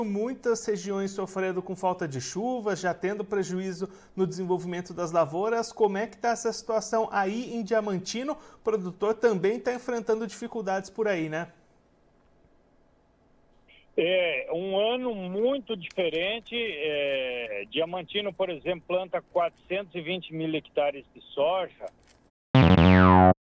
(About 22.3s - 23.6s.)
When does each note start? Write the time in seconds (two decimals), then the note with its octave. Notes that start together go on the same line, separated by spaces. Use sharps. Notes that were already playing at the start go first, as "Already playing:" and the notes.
22.55 C3
22.62 E2
22.70 F#2
22.77 E2
22.85 F#2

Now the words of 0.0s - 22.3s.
muitas regiões sofrendo com falta de chuvas, já tendo prejuízo no desenvolvimento das lavouras. Como é que está essa situação aí em Diamantino? O produtor também está enfrentando dificuldades por aí, né? É um ano muito diferente. É, Diamantino, por exemplo, planta 420 mil hectares de soja